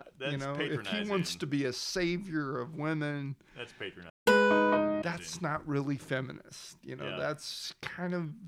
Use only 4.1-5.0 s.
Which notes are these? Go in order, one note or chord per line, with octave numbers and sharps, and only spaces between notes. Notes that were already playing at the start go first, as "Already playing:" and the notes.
G#3 B4
D#4
D#4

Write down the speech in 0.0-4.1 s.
that. You know, if he wants to be a savior of women, That's patronizing.